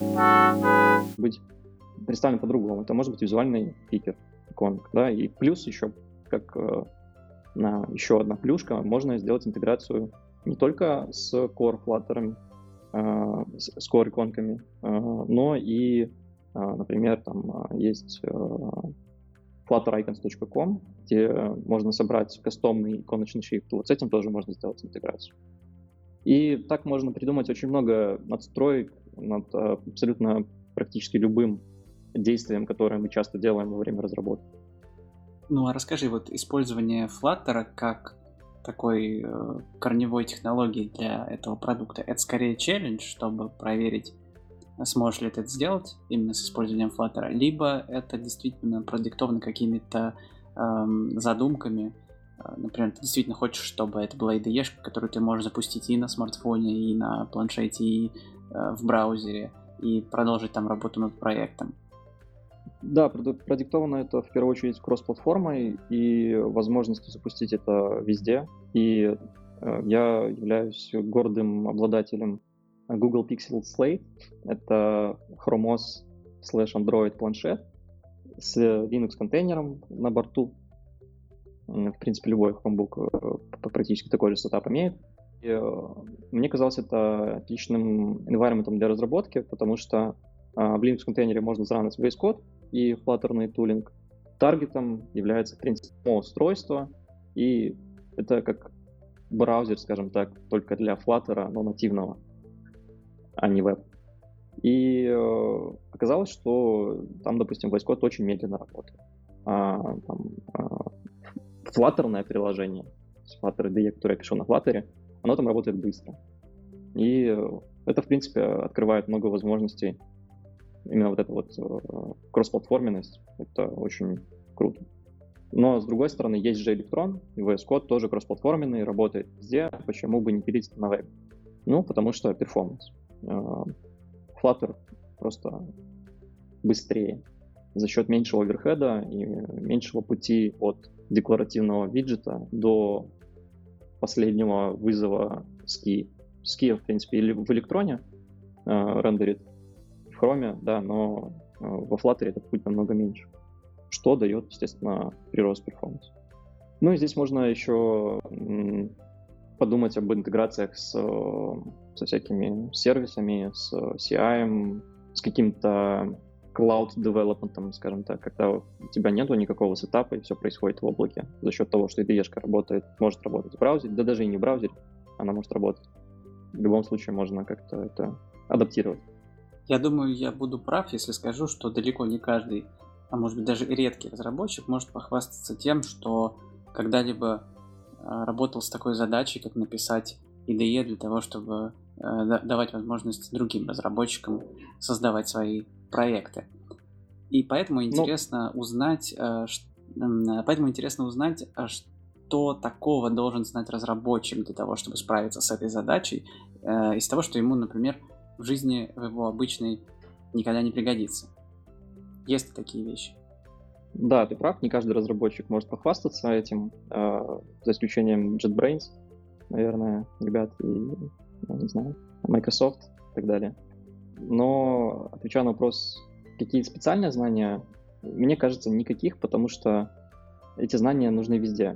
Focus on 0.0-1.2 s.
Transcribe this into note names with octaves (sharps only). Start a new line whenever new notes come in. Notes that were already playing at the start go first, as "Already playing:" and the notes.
Already playing: G#2 F#3 C#4
F#4 A4
G#4 B4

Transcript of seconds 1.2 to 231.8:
быть представлен по-другому. Это может быть визуальный пикер, иконка, да, и плюс еще, как э, на еще одна плюшка, можно сделать интеграцию не только с core Flutter, э, с core иконками, э, но и, э, например, там э, есть э, fluttericons.com, где можно собрать кастомный иконочный шрифт. Вот с этим тоже можно сделать интеграцию. И так можно придумать очень много надстроек над э, абсолютно практически любым действием, которое мы часто делаем во время разработки. Ну а расскажи, вот использование Flutter как такой э, корневой технологии для этого продукта, это скорее челлендж, чтобы проверить, сможешь ли ты это сделать именно с использованием Flutter, либо это действительно продиктовано какими-то эм, задумками, э, Например, ты действительно хочешь, чтобы это была IDE, которую ты можешь запустить и на смартфоне, и на планшете, и э, в браузере, и продолжить там работу над проектом. Да, продиктовано это в первую очередь кросс-платформой и возможностью запустить это везде. И э, я являюсь гордым обладателем Google Pixel Slate. Это Chrome OS slash Android планшет с Linux контейнером на борту. В принципе, любой Chromebook э, практически такой же setup имеет. И э, мне казалось это отличным environment для разработки, потому что в Linux контейнере можно за run ить VS Code, и Flutter tooling. Target ом является, в принципе, само устройство, и это как браузер, скажем так, только для Flutter, но нативного, а не веб. И э, оказалось, что там, допустим, VS Code очень медленно работает. А, там, а, флаттерное приложение, Flutter IDE, которое я пишу на Flutter, оно там работает быстро. И это, в принципе, открывает много возможностей именно вот эта вот э, кроссплатформенность, это очень круто. Но, с другой стороны, есть же Electron, и VS Code тоже кроссплатформенный, работает везде, почему бы не пилить на веб? Ну, потому что перформанс. Э, Flutter просто быстрее за счет меньшего оверхеда и меньшего пути от декларативного виджета до последнего вызова ски. Ски, в принципе, или в электроне э, рендерит в Chrome, да, но э, во Flutter этот путь намного меньше, что дает, естественно, прирост перформанса. Ну и здесь можно еще подумать об интеграциях с, со всякими сервисами, с CI, с каким-то cloud development, скажем так, когда у тебя нету никакого сетапа, и все происходит в облаке за счет того, что IDE работает, может работать в браузере, да даже и не в браузере, она может работать. В любом случае можно как-то это адаптировать. Я думаю, я буду прав, если скажу, что далеко не каждый, а может быть даже редкий разработчик может похвастаться тем, что когда-либо а, работал с такой задачей, как написать IDE для того, чтобы э, давать возможность другим разработчикам создавать свои проекты. И поэтому ну, интересно ну... узнать, э, поэтому интересно узнать, а что такого должен знать разработчик для того, чтобы справиться с этой задачей, э, из того, что ему, например, в жизни в его обычной никогда не пригодится. Есть такие вещи. Да, ты прав, не каждый разработчик может похвастаться этим, э, за исключением JetBrains, наверное, ребят, и, я не знаю, Microsoft и так далее. Но, отвечая на вопрос, какие специальные знания, мне кажется, никаких, потому что эти знания нужны везде.